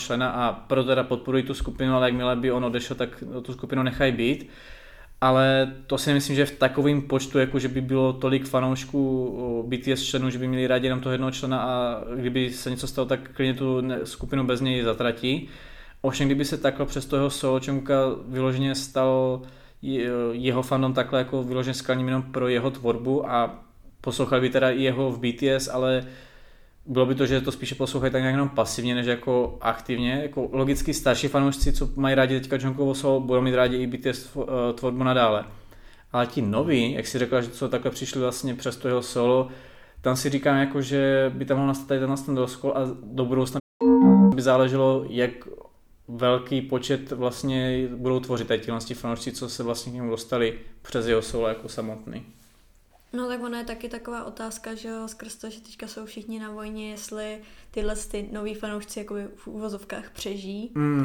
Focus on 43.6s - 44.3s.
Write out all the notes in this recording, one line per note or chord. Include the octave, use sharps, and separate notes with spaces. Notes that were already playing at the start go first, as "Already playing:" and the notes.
C4 A#4 A#5
G3